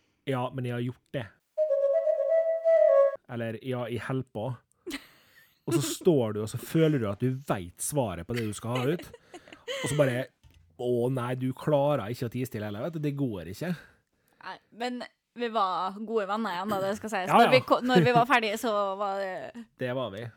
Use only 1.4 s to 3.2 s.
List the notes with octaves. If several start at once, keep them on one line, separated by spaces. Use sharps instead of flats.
D#5
C#5
C#5
E5
D#5
C#5
E5
E5
D#5
C#5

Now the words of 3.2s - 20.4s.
Eller ja, jeg holder på. Og så står du, og så føler du at du veit svaret på det du skal ha ut. Og så bare Å nei, du klarer ikke å tie stille heller, vet du. Det går ikke. Nei, men vi var gode venner igjen, da, det skal sies. Ja, ja. Når, vi, når vi var ferdige, så var det Det var vi.